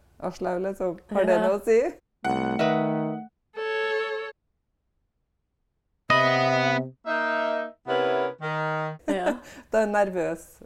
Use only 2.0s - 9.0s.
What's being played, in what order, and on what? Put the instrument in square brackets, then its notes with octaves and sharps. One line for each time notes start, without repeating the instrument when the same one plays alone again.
[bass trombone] C2 [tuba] A3 [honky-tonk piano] F#5
[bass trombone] D#3 [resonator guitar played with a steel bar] B4 D#5 E5
[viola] A4 C#5
[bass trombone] C3 [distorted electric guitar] B3 B5 [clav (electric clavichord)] D#5 [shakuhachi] E5
[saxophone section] A#3 D#4 E5
C3 B3 C#4 E4 A#4 B4
D#3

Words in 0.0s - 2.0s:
Aslaug? Liksom? Har det noe å si?